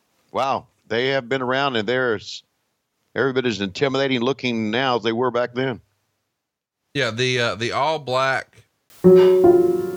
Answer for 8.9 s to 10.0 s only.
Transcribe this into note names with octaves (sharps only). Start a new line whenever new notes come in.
F#3
F4